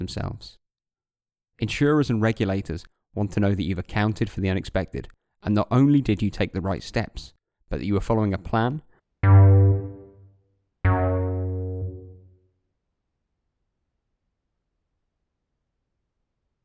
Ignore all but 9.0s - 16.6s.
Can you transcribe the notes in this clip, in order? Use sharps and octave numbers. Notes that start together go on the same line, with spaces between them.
G2
F#2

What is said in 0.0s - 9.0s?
themselves. Insurers and regulators want to know that you've accounted for the unexpected, and not only did you take the right steps, but that you were following a plan,